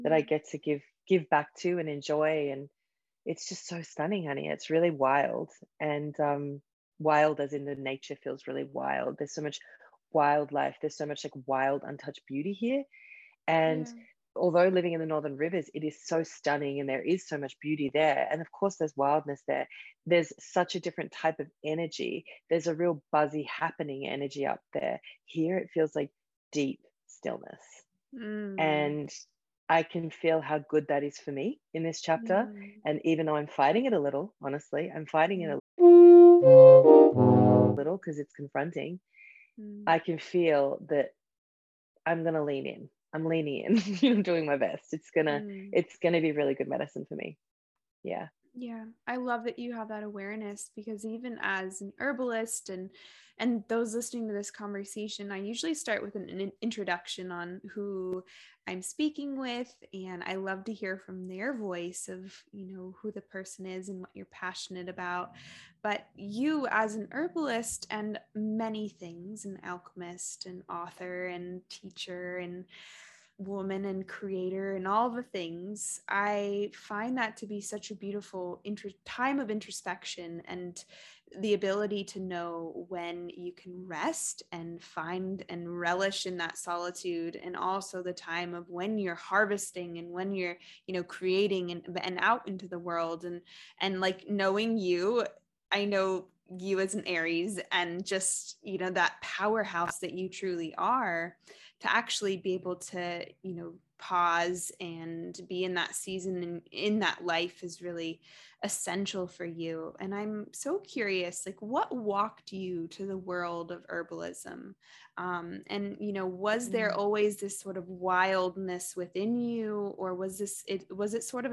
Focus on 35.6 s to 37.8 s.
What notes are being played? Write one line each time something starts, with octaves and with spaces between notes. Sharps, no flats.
F4
C#3 C5
D4 D#4 F4 G4 A#4
G#2 B2